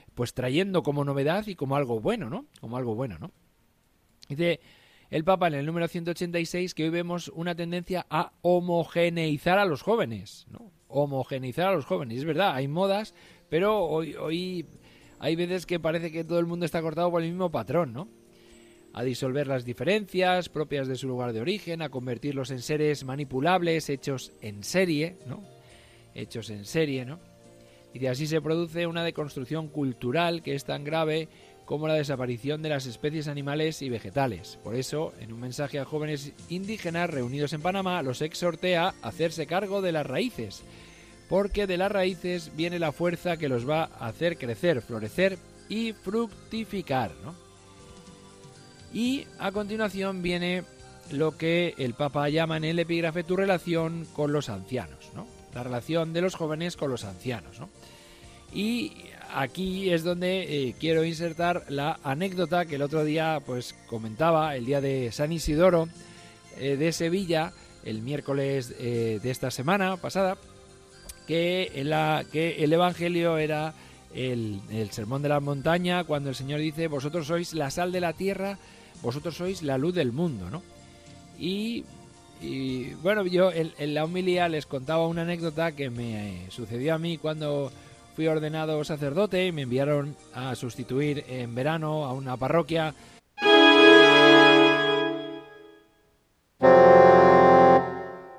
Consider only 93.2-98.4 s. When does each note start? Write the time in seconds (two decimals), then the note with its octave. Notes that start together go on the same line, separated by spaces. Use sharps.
93.42 D3 E4 G#4 G#5
96.62 F2 C3 F#3 C4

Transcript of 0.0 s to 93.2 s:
pues trayendo como novedad y como algo bueno, ¿no? Como algo bueno, ¿no? Dice el Papa en el número 186 que hoy vemos una tendencia a homogeneizar a los jóvenes, ¿no? Homogeneizar a los jóvenes. Es verdad, hay modas, pero hoy, hoy hay veces que parece que todo el mundo está cortado por el mismo patrón, ¿no? A disolver las diferencias propias de su lugar de origen, a convertirlos en seres manipulables, hechos en serie, ¿no? Hechos en serie, ¿no? Y de así se produce una deconstrucción cultural que es tan grave como la desaparición de las especies animales y vegetales. Por eso, en un mensaje a jóvenes indígenas reunidos en Panamá, los exhorté a hacerse cargo de las raíces, porque de las raíces viene la fuerza que los va a hacer crecer, florecer y fructificar. Y a continuación viene lo que el Papa llama en el epígrafe tu relación con los ancianos, ¿no? la relación de los jóvenes con los ancianos. ¿no? Y aquí es donde eh, quiero insertar la anécdota que el otro día pues comentaba, el día de San Isidoro eh, de Sevilla, el miércoles eh, de esta semana pasada, que, en la, que el Evangelio era el, sermón de la montaña, cuando el Señor dice, vosotros sois la sal de la tierra, vosotros sois la luz del mundo, ¿no? Y, bueno, yo en la homilía les contaba una anécdota que me sucedió a mí cuando fui ordenado sacerdote y me enviaron a sustituir en verano a una parroquia